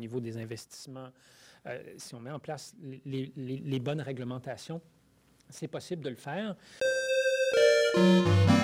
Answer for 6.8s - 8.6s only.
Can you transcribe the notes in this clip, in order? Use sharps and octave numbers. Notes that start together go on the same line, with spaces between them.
C5
A#4 D5
F#3 F4
G2 E3
G3 A#3 C4